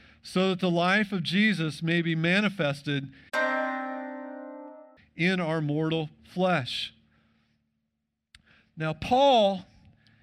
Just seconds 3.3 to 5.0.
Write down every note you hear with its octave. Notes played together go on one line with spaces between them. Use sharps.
C4 D4 D#4 A#5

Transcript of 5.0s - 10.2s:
in our mortal flesh. Now, Paul,